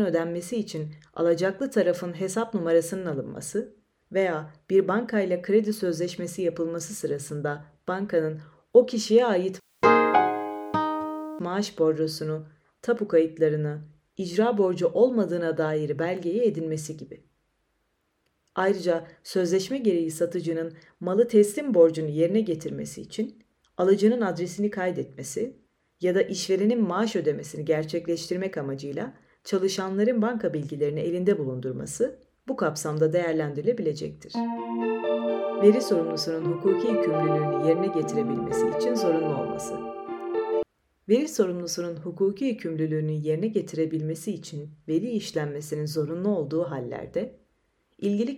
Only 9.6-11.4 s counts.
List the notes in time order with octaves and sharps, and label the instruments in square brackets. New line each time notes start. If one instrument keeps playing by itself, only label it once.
[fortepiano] A#3 [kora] D#4 G#4 C5
[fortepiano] F#5 G#5
[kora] D#4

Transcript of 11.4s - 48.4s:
maaş borcusunu, tapu kayıtlarını, icra borcu olmadığına dair belgeyi edinmesi gibi. Ayrıca sözleşme gereği satıcının malı teslim borcunu yerine getirmesi için alıcının adresini kaydetmesi ya da işverenin maaş ödemesini gerçekleştirmek amacıyla çalışanların banka bilgilerini elinde bulundurması bu kapsamda değerlendirilebilecektir. Veri sorumlusunun hukuki yükümlülüğünü yerine getirebilmesi için zorunlu olması. Veri sorumlusunun hukuki yükümlülüğünü yerine getirebilmesi için veri işlenmesinin zorunlu olduğu hallerde ilgili